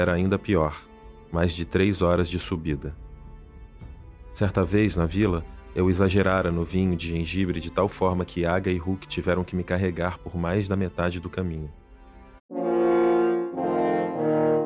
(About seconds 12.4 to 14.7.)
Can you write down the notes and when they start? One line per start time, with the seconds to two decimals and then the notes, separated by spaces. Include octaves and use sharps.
12.51 F3 F#3 A#3 C#4
13.53 F2 A2 D#3 F3 C4
14.13 A#2 D#3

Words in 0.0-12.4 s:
era ainda pior, mais de três horas de subida. Certa vez, na vila, eu exagerara no vinho de gengibre de tal forma que Aga e Hulk tiveram que me carregar por mais da metade do caminho.